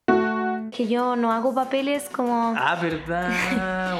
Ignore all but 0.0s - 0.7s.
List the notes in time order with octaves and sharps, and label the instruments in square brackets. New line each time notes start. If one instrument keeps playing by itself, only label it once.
[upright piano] A3 [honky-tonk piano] F#4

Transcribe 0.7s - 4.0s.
que yo no hago papeles como Ah, verdad,